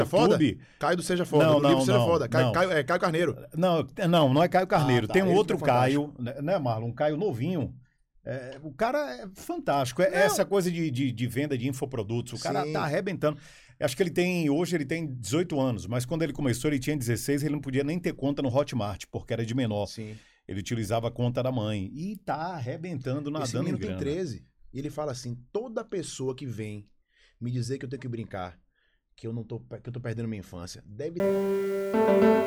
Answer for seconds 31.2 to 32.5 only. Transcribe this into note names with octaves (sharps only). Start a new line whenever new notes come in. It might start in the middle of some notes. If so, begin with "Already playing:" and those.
Already playing: G3
A3
G3
A3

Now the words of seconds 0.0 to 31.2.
Foda? YouTube. Caio do Seja Foda, Não, do não, Seja não, Foda. Caio, não. Caio- é, Caio Carneiro. Não, não, não é Caio Carneiro. Ah, tá. Tem um Esse outro é fantástico. Caio, né, né, Marlon? Um Caio novinho. É, o cara é fantástico. É Não. essa coisa de, de, de venda de infoprodutos. O cara Sim. tá arrebentando. Acho que ele tem. Hoje ele tem 18 anos, mas quando ele começou, ele tinha 16, ele não podia nem ter conta no Hotmart, porque era de menor. Sim. Ele utilizava a conta da mãe. E tá arrebentando, Esse nadando em menino tem grana. 13. E ele fala assim: toda pessoa que vem me dizer que eu tenho que brincar, que eu não tô, que eu tô perdendo minha infância, deve